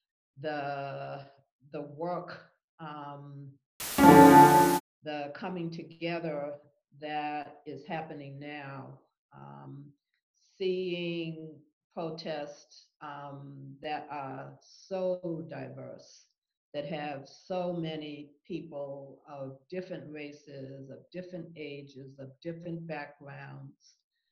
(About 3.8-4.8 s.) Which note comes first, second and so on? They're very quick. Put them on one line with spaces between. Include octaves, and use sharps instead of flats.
C#4 F3 D3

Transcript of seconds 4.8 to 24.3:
the coming together that is happening now. Um, seeing protests um, that are so diverse, that have so many people of different races, of different ages, of different backgrounds.